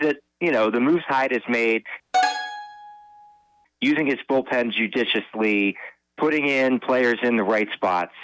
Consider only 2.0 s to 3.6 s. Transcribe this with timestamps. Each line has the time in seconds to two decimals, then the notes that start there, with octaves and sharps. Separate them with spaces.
2.14 F#5
2.23 G#5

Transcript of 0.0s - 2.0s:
that you know the moves Hyde has made.